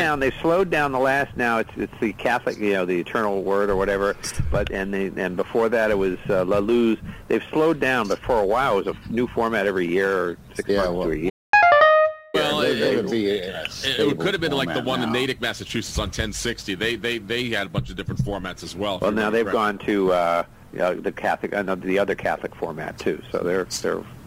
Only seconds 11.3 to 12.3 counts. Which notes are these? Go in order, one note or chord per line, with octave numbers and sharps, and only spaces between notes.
G#5
F5
D5
D#5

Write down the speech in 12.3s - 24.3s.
well, They, it- they would be a It, it could have been like the format one in now. Natick, Massachusetts on 1060. They they they had a bunch of different formats as well. if well, now they've correctly. gone to uh, you know, the Catholic, uh, the other Catholic format too. So they're they're